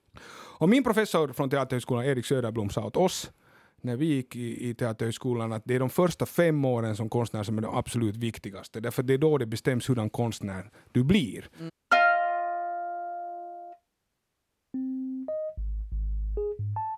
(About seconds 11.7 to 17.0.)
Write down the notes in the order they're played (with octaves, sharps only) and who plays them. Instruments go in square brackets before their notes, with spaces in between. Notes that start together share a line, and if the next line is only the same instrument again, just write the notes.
[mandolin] F4 D#5 F6
[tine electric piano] C4
D#5
G#1
G#1
G#4
G#2
A5